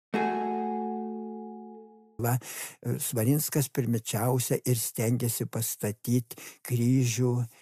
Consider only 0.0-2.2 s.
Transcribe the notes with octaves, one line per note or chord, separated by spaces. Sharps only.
A3 F#4 G#4